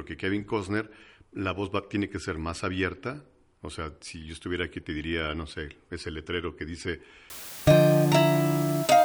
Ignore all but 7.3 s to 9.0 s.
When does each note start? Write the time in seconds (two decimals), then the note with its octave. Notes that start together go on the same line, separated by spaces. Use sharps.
7.67 D3 F3 D#5 G5
8.12 E4 A#5
8.89 D#4 F5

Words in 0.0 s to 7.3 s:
Que Kevin Costner, la voz va- tiene que ser más abierta. O sea, si yo estuviera aquí te diría, no sé, ese letrero que dice,